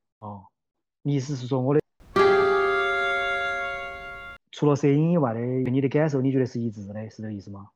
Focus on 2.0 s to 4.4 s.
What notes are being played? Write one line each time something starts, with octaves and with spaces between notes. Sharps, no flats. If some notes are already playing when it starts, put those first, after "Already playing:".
G4 G#4 C#5 F5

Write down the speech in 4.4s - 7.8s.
除了摄影以外的，跟你的感受，你觉得是一致的，是这个意思吗？